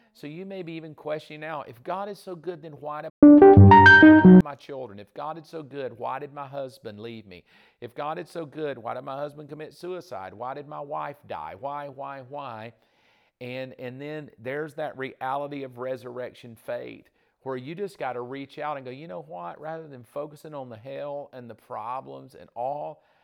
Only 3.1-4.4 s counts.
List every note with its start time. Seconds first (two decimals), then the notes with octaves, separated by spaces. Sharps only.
3.23 D4
3.42 G4
3.57 G2
3.71 A#5
3.86 G6
4.03 D#4
4.25 F#3